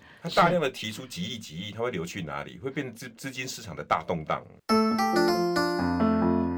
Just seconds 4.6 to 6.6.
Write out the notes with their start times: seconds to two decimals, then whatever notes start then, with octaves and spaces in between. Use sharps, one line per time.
4.69 A3 A4
4.91 A3
4.99 G4
5.13 F3 D4
5.28 F4
5.34 F3
5.56 D4 F4
5.79 F2
6.00 A3
6.22 F2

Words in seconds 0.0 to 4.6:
它大量的提出几亿几亿，它会流去哪里？会变成资资金市场的大动荡。